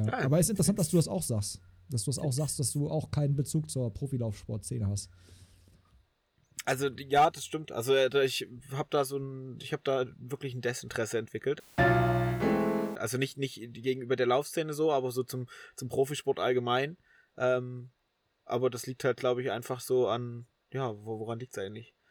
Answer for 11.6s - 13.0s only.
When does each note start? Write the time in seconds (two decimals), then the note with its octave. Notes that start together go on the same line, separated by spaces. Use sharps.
11.78 B1 F#3 F4 F5 A6
12.40 E3 G#3 A3 C4